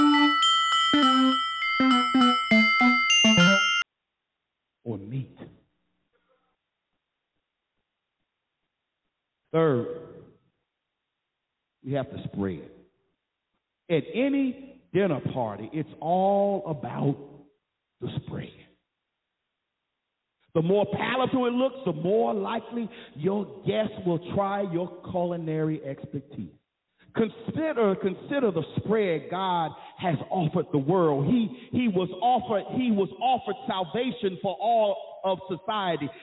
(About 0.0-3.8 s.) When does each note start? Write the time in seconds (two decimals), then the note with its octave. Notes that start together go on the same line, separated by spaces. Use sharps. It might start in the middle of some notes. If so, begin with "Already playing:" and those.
Already playing: D4 E6
0.14 B6
0.42 G7
0.72 E6
0.93 D4
1.02 C4 E6
1.32 E6
1.62 C7
1.80 C4
1.91 B3 E6
2.14 C4
2.21 B3 E6
2.51 A3 C7
2.80 B3 C7
3.10 F7
3.24 A3
3.37 F3 F6
3.47 G3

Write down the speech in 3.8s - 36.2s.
or meat? Third, we have to spread. At any dinner party, it's all about the spread. The more palatable it looks, the more likely your guests will try your culinary expertise. Consider, consider the spread God has offered the world. He, he was offered, he was offered salvation for all of society.